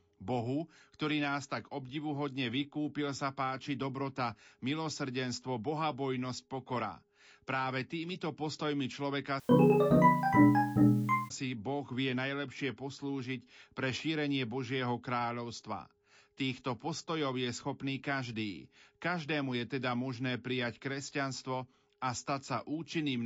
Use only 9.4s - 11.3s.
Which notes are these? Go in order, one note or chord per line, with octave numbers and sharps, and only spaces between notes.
D3 F3 B3 B4
G#4
G#4
D5
D3 F3 B3 D#5
B5
G5
B2 G#3 D4 B5
G#5
B2 G#3 D4
C6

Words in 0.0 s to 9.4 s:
Bohu, ktorý nás tak obdivuhodne vykúpil, sa páči dobrota, milosrdenstvo, bohabojnosť, pokora. Práve týmito postojmi človeka